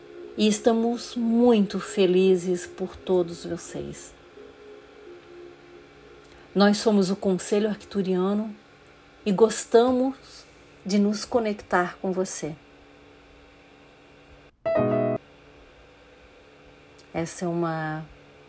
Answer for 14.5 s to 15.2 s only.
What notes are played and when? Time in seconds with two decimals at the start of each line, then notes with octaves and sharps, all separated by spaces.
14.66 E5
14.75 B2 G#3 D#4 D#5
14.91 E5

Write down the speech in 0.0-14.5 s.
e estamos muito felizes por todos vocês. Nós somos o Conselho Arcturiano e gostamos de nos conectar com você.